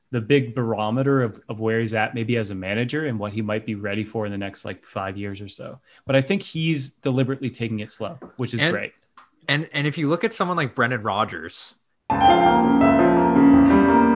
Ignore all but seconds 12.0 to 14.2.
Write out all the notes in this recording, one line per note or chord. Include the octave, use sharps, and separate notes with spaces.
C#2 A5
G5
F3 F5
G5
A#3
C#3
C#2 E5
F3
A#3
C#3
E2
G3
A#3